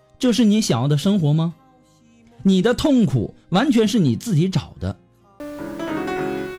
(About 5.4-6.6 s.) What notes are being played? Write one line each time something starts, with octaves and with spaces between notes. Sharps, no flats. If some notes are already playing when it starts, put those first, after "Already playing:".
Already playing: D4
C#2 C#3 E3
E4
C#2 C#3 E3 D#4
F#4
F#4
C#2 C#3 E3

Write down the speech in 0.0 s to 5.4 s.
这是你想要的生活吗？你的痛苦完全是你自己找的，